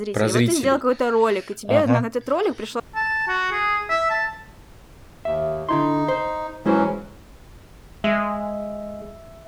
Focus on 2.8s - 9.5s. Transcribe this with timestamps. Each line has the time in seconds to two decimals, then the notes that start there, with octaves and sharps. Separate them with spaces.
2.95 A5
3.28 F#4
3.52 G#4
3.89 E5
4.10 A5
5.25 D#2 E5
5.69 D3 D#4 E4 C6
6.08 C5
6.66 E3 F#3 G#3 C#4 E4 C5
8.04 G#3 E5